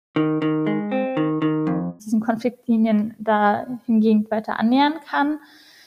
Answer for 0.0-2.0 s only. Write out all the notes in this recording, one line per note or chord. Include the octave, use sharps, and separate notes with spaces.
D#3
D#3
G#3
C4
D#3
D#3
F2